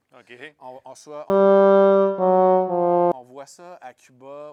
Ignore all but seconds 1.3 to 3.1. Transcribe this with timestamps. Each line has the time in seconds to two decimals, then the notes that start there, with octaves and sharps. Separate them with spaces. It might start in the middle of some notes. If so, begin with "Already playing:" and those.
Already playing: G3
2.19 F#3
2.70 F3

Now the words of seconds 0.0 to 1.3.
OK. On, on soit-